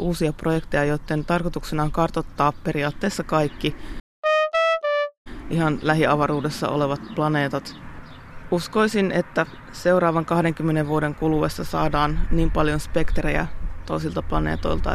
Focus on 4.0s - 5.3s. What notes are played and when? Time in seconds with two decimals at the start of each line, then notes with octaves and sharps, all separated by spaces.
4.24 D#5
4.54 E5
4.83 D5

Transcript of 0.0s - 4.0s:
uusia projekteja, joiden tarkoituksena on kartottaa periaatteessa kaikki